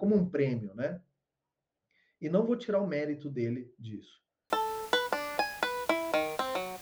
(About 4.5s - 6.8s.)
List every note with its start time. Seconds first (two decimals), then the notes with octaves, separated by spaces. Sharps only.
4.53 A4
4.93 B4
5.13 D4
5.39 G#5
5.63 B4
5.89 E4
6.14 D#3
6.39 C4
6.55 F#3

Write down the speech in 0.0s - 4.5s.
como um prêmio, né? E não vou tirar o mérito dele disso.